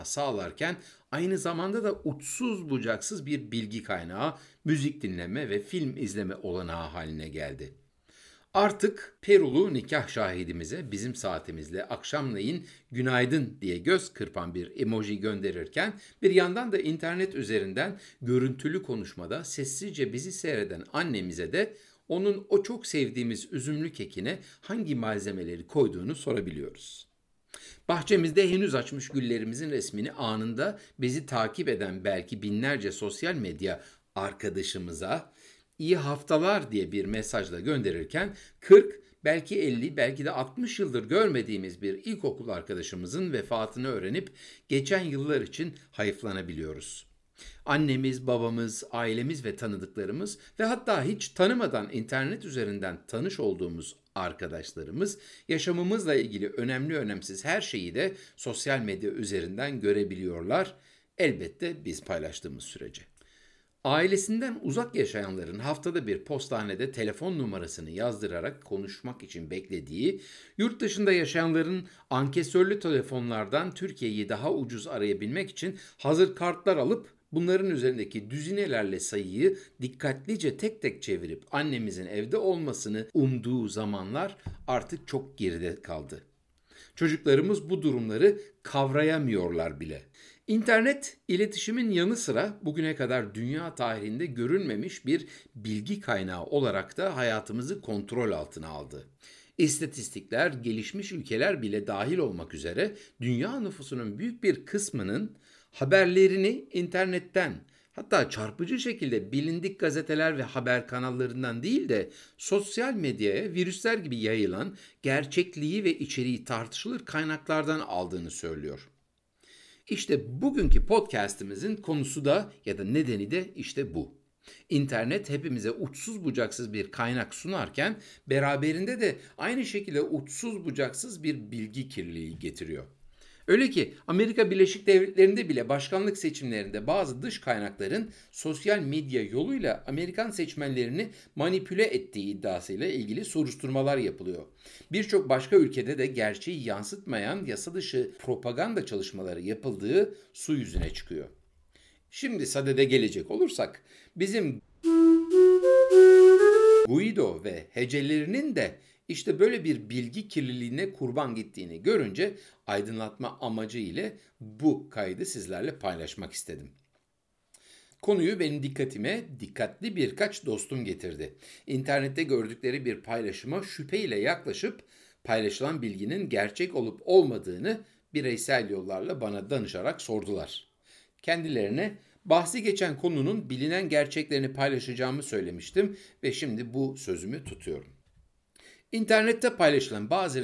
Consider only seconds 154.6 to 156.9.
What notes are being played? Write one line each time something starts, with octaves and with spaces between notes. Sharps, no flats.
E4
F#4
C5
F#4
G#4
A4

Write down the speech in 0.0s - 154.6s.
sağlarken aynı zamanda da uçsuz bucaksız bir bilgi kaynağı, müzik dinleme ve film izleme olanağı haline geldi. Artık Perulu nikah şahidimize bizim saatimizle akşamleyin günaydın diye göz kırpan bir emoji gönderirken bir yandan da internet üzerinden görüntülü konuşmada sessizce bizi seyreden annemize de onun o çok sevdiğimiz üzümlü kekine hangi malzemeleri koyduğunu sorabiliyoruz. Bahçemizde henüz açmış güllerimizin resmini anında bizi takip eden belki binlerce sosyal medya arkadaşımıza iyi haftalar diye bir mesajla gönderirken 40 belki 50 belki de 60 yıldır görmediğimiz bir ilkokul arkadaşımızın vefatını öğrenip geçen yıllar için hayıflanabiliyoruz. Annemiz, babamız, ailemiz ve tanıdıklarımız ve hatta hiç tanımadan internet üzerinden tanış olduğumuz arkadaşlarımız yaşamımızla ilgili önemli önemsiz her şeyi de sosyal medya üzerinden görebiliyorlar. Elbette biz paylaştığımız sürece. Ailesinden uzak yaşayanların haftada bir postanede telefon numarasını yazdırarak konuşmak için beklediği, yurt dışında yaşayanların ankesörlü telefonlardan Türkiye'yi daha ucuz arayabilmek için hazır kartlar alıp bunların üzerindeki düzinelerle sayıyı dikkatlice tek tek çevirip annemizin evde olmasını umduğu zamanlar artık çok geride kaldı. Çocuklarımız bu durumları kavrayamıyorlar bile. İnternet iletişimin yanı sıra bugüne kadar dünya tarihinde görünmemiş bir bilgi kaynağı olarak da hayatımızı kontrol altına aldı. İstatistikler gelişmiş ülkeler bile dahil olmak üzere dünya nüfusunun büyük bir kısmının haberlerini internetten hatta çarpıcı şekilde bilindik gazeteler ve haber kanallarından değil de sosyal medyaya virüsler gibi yayılan gerçekliği ve içeriği tartışılır kaynaklardan aldığını söylüyor. İşte bugünkü podcast'imizin konusu da ya da nedeni de işte bu. İnternet hepimize uçsuz bucaksız bir kaynak sunarken beraberinde de aynı şekilde uçsuz bucaksız bir bilgi kirliliği getiriyor. Öyle ki Amerika Birleşik Devletleri'nde bile başkanlık seçimlerinde bazı dış kaynakların sosyal medya yoluyla Amerikan seçmenlerini manipüle ettiği iddiasıyla ilgili soruşturmalar yapılıyor. Birçok başka ülkede de gerçeği yansıtmayan yasa dışı propaganda çalışmaları yapıldığı su yüzüne çıkıyor. Şimdi sadede gelecek olursak bizim